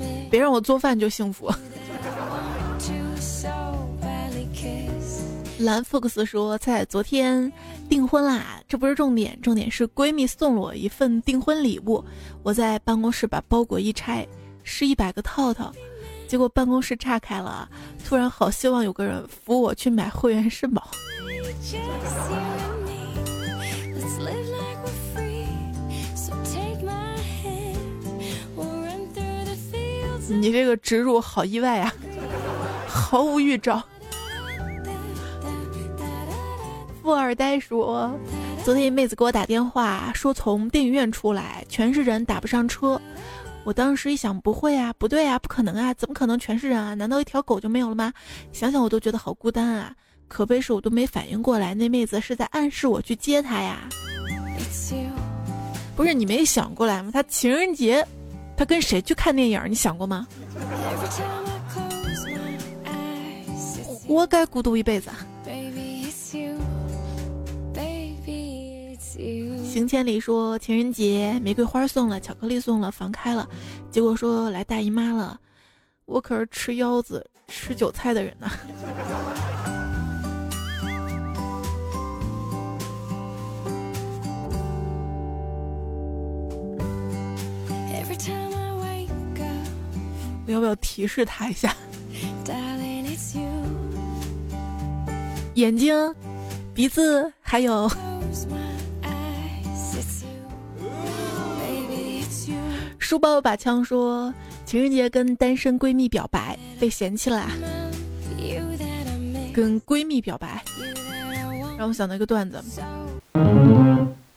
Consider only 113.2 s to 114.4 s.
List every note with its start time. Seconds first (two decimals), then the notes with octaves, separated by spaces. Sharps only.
113.35 D#3
113.45 G#2
113.55 C#3
113.65 A2
113.75 C3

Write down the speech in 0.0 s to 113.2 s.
别让我做饭就幸福。蓝 fox 说：“在昨天 订婚啦，这不是重点，重点是闺蜜送了我一份订婚礼物。我在办公室把包裹一拆，是一百个套套，结果办公室炸开了。突然好希望有个人扶我去买会员肾宝。你这个植入好意外啊，毫无预兆。”富二代说：“昨天一妹子给我打电话，说从电影院出来，全是人，打不上车。我当时一想，不会啊，不对啊，不可能啊，怎么可能全是人啊？难道一条狗就没有了吗？想想我都觉得好孤单啊！可悲是我都没反应过来，那妹子是在暗示我去接她呀。不是你没想过来吗？她情人节，她跟谁去看电影？你想过吗？活该孤独一辈子。”行千里说情人节玫瑰花送了，巧克力送了，房开了，结果说来大姨妈了，我可是吃腰子、吃韭菜的人呢。我要不要提示他一下？眼睛、鼻子还有。书包有把枪，说情人节跟单身闺蜜表白被嫌弃了，跟闺蜜表白，让我想到一个段子：